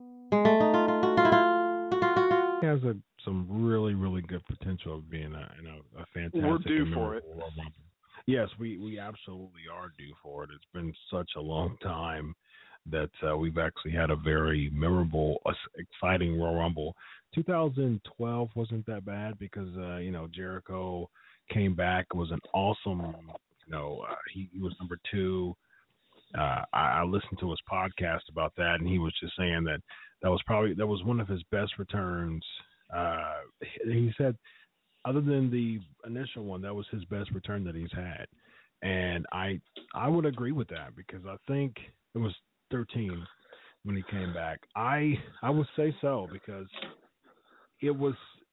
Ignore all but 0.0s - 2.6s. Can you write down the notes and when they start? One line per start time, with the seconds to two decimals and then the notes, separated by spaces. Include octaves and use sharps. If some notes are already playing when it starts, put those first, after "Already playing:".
Already playing: B3
0.32 G#3
0.45 A3
0.60 D#4
0.74 F4
0.88 F4
1.03 F#4
1.17 F4
1.25 E4
1.32 F4
1.92 F#4
2.02 F4
2.16 F#4
2.31 F4